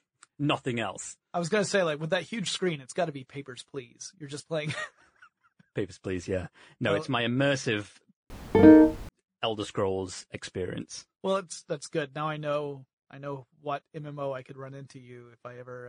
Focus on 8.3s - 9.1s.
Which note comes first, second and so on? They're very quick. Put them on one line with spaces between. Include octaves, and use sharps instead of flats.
A4 A#3 D#4